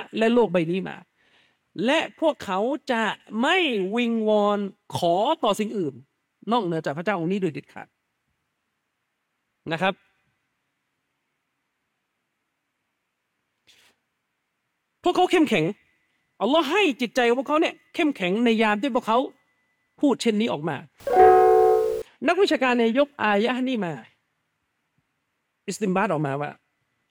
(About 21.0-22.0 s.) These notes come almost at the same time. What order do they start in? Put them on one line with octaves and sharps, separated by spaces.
C#5 B4 F#5 F#4 A4